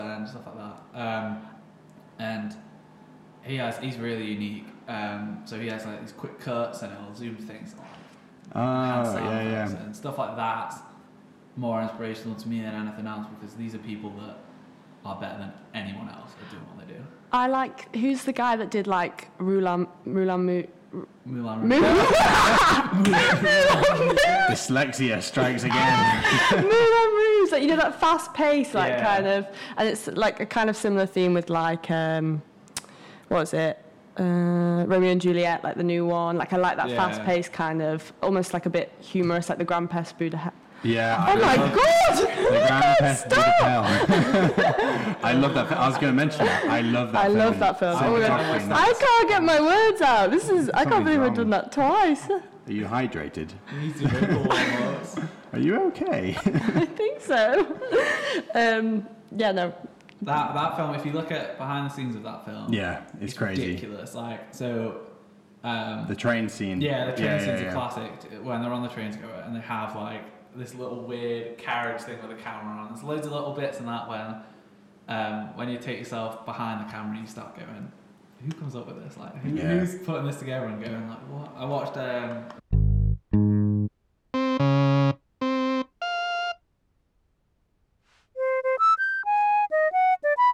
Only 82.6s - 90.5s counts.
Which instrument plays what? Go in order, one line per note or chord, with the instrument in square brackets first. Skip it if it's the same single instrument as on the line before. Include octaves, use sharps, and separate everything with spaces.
[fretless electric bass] G#1
G#2
[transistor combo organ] C4
C#3
C4
F5
[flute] C5
C5
E6
G6
G#5
D#5
F#5
D5
B5